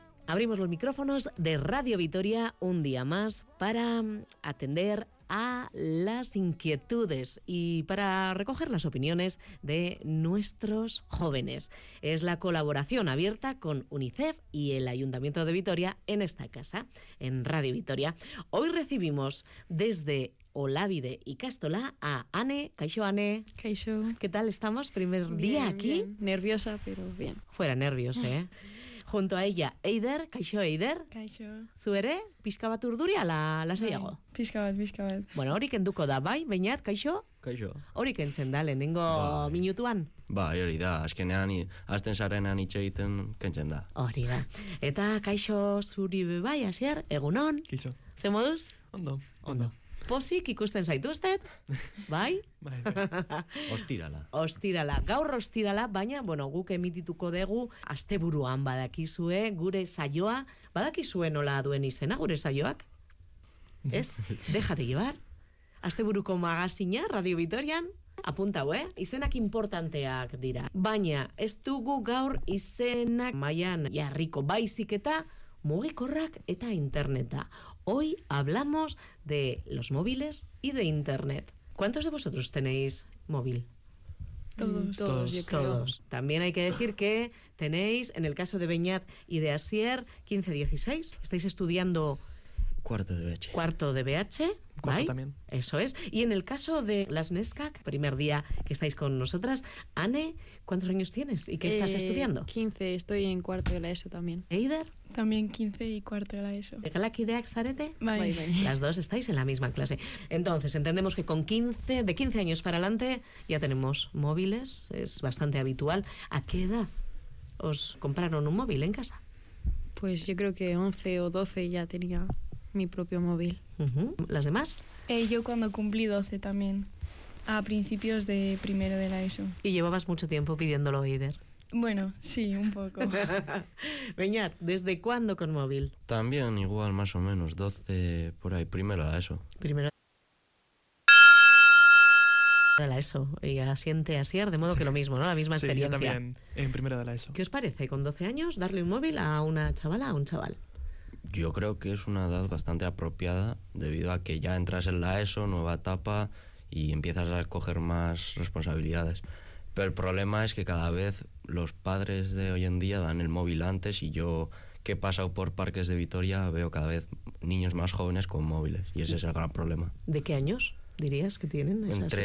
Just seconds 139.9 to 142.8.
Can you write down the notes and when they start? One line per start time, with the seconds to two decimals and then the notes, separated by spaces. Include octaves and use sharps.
141.08 F6 G#6 E7